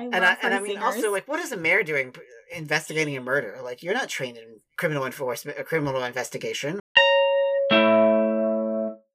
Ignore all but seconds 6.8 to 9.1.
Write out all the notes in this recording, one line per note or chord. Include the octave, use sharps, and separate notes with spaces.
C#5 A#5
A3 E4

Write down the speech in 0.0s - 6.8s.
love and I, and I mean, singers. also, like, what is a mayor doing investigating a murder? Like, you're not trained in criminal enforcement, or criminal investigation,